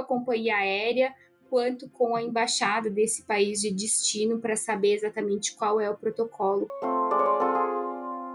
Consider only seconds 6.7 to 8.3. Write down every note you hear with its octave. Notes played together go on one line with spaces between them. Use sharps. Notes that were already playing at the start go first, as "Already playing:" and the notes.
Already playing: C#5
A3 C4 F4
G#3 D5
C#5
D5
C4 F4 A4
G#4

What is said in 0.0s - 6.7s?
companhia aérea quanto com a embaixada desse país de destino para saber exatamente qual é o protocolo,